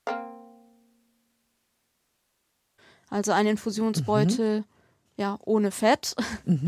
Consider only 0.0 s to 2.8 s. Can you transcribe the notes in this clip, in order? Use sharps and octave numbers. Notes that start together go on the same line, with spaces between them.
A#3 C4 F5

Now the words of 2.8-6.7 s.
Also ein Infusionsbeutel, ja, ohne Fett.